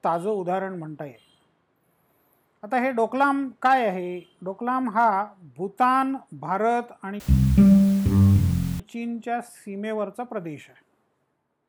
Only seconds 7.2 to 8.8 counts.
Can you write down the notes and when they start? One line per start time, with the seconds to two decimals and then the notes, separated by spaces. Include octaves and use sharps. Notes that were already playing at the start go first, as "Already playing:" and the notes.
7.28 C2
7.58 G3
8.06 G2
8.35 F1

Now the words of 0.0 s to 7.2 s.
ताजं उदाहरण म्हणता येईल. आता हे डोकलाम काय आहे? डोकलाम हा भूतान भारत आणि